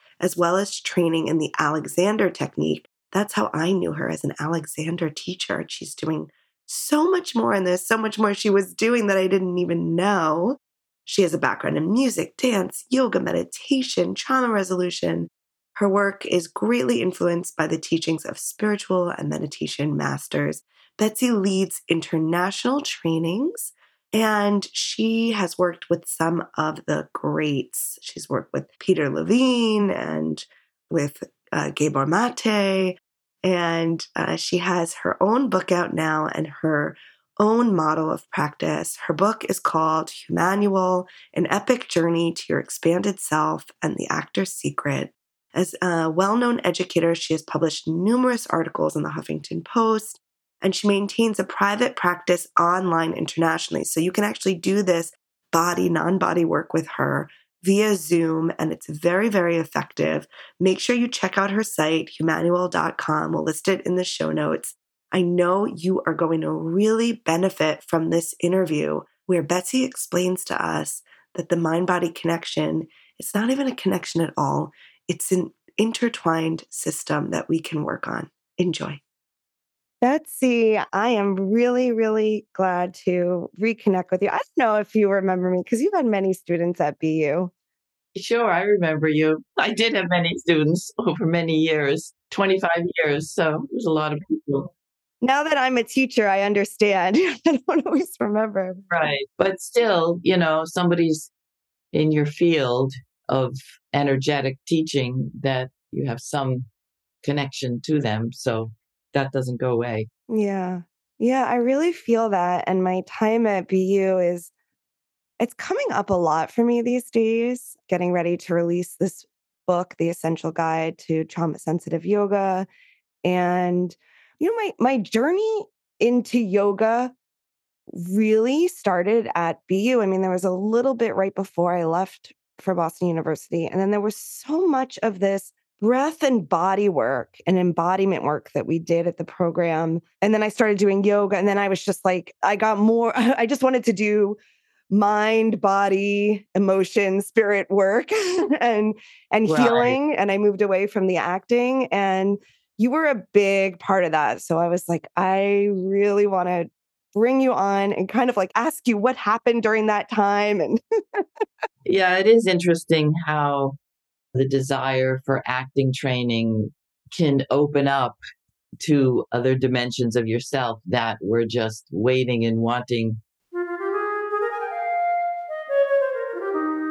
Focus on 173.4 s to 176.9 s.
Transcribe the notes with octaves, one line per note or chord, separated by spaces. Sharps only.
F4
F4
G4
G#4
G#4
A#4
G#5
G5
F5
D#5
C#5
C#5
C5
A#4
A#4
F4
G4
D#4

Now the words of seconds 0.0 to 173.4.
as well as training in the Alexander technique. That's how I knew her as an Alexander teacher. She's doing so much more, and there's so much more she was doing that I didn't even know. She has a background in music, dance, yoga, meditation, trauma resolution. Her work is greatly influenced by the teachings of spiritual and meditation masters. Betsy leads international trainings and she has worked with some of the greats. She's worked with Peter Levine and with uh, Gabor Mate. And uh, she has her own book out now and her own model of practice. Her book is called Humanual An Epic Journey to Your Expanded Self and the Actor's Secret. As a well known educator, she has published numerous articles in the Huffington Post and she maintains a private practice online internationally. So you can actually do this body, non body work with her via Zoom, and it's very, very effective. Make sure you check out her site, humanual.com. We'll list it in the show notes. I know you are going to really benefit from this interview where Betsy explains to us that the mind body connection is not even a connection at all, it's an intertwined system that we can work on. Enjoy. Betsy, I am really, really glad to reconnect with you. I don't know if you remember me because you've had many students at BU. Sure, I remember you. I did have many students over many years, 25 years. So there's a lot of people. Now that I'm a teacher, I understand. I don't always remember. Right. But still, you know, somebody's in your field of energetic teaching that you have some connection to them. So that doesn't go away. Yeah. Yeah, I really feel that. And my time at BU is, it's coming up a lot for me these days, getting ready to release this book, The Essential Guide to Trauma Sensitive Yoga. And, you know, my, my journey into yoga really started at BU. I mean, there was a little bit right before I left for Boston University. And then there was so much of this breath and body work and embodiment work that we did at the program. And then I started doing yoga. And then I was just like, I got more, I just wanted to do mind body emotion spirit work and and right. healing and i moved away from the acting and you were a big part of that so i was like i really want to bring you on and kind of like ask you what happened during that time and yeah it is interesting how the desire for acting training can open up to other dimensions of yourself that were just waiting and wanting